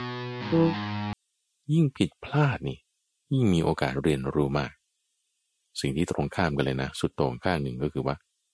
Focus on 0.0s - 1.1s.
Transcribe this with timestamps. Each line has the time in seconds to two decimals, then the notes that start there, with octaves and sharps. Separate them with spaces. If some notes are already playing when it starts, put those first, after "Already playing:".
Already playing: B2
0.42 G#2
0.52 G2 E3
0.74 G#2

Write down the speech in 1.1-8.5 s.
ยิ่งผิดพลาดนี่ยิ่งมีโอกาสเรียนรู้มากสิ่งที่ตรงข้ามกันเลยนะ สุดตรงข้างหนึ่งก็คือว่า